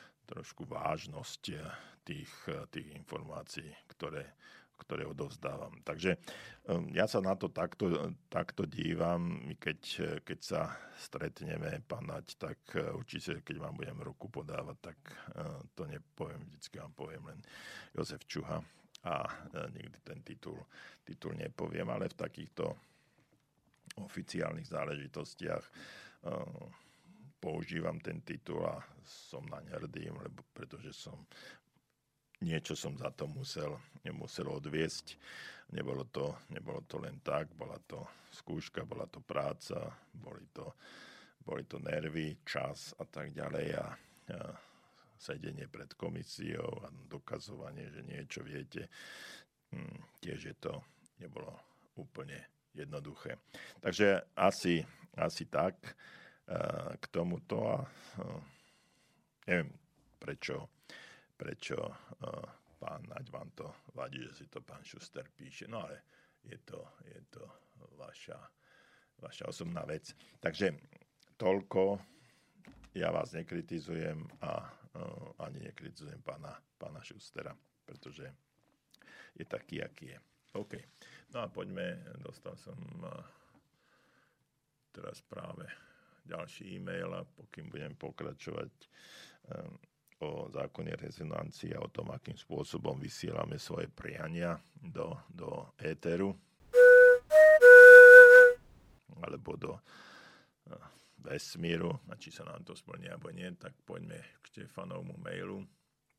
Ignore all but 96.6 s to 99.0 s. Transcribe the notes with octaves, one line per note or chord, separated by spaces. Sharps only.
B4
D#5
B4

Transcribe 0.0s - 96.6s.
trošku vážnosť eh, tých, eh, tých informácií, ktoré, ktoré odovzdávam. Takže ehm, ja sa na to takto, takto dívam, keď, eh, keď sa stretneme, panať, tak určite, keď vám budem ruku podávať, tak to nepoviem, vždycky vám poviem len Jozef Čuha a nikdy ten titul, titul nepoviem, ale v takýchto oficiálnych záležitostiach používam ten titul a som na hrdý, lebo pretože som niečo som za to musel, nemusel odviesť. Nebolo to, nebolo to len tak, bola to skúška, bola to práca, boli to, boli to nervy, čas a tak ďalej a, a sedenie pred komisiou a dokazovanie, že niečo viete, hm, tiež je to nebolo úplne jednoduché. Takže asi, asi tak k tomuto a neviem prečo, prečo pán Naď vám to vadí, že si to pán Šuster píše, no ale je to, je to vaša, vaša osobná vec. Takže toľko ja vás nekritizujem a ani nekritizujem pána, pána Šustera, pretože je taký, aký je. OK. No a poďme, dostal som teraz práve ďalší e-mail a pokým budem pokračovať o zákone rezonancie a o tom, akým spôsobom vysielame svoje priania do, do éteru